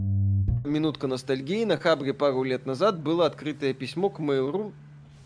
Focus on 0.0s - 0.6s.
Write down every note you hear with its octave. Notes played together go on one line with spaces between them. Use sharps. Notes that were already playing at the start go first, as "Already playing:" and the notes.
Already playing: G2
A#2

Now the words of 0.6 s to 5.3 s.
Минутка ностальгии. На Хабре пару лет назад было открытое письмо к Mail.ru